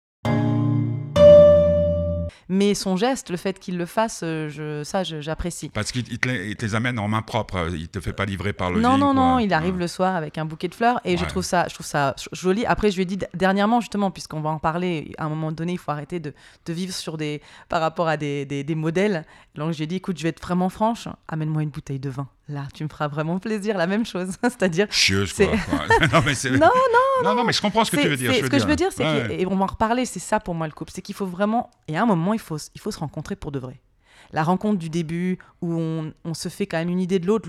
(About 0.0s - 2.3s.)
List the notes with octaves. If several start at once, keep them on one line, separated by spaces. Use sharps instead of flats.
A#2 D3 G#3
F2 E3 A#3 D5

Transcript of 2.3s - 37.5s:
Mais son geste, le fait qu'il le fasse, euh, je, ça, j'apprécie. Parce qu'il il te, les, amène en main propre, il te fait pas livrer par le Non, non, non, il arrive Ouais. le soir avec un bouquet de fleurs et je trouve ça, je trouve ça joli. Après, je lui ai dit dernièrement, justement, puisqu'on va en parler, à un moment donné, il faut arrêter de, vivre sur des, par rapport à des, des, des modèles. Donc, j'ai dit, écoute, je vais être vraiment franche, amène-moi une bouteille de vin. Là, tu me feras vraiment plaisir, la même chose. C'est-à-dire, Chieuse, quoi. Non, mais c'est- Non, non, non, mais je comprends ce que tu veux dire. ce que je veux dire, c'est et on va en reparler, c'est ça pour moi le couple, c'est qu'il faut vraiment, et à un moment, il faut, il faut se rencontrer pour de vrai. La rencontre du début, où on, on se fait quand même une idée de l'autre,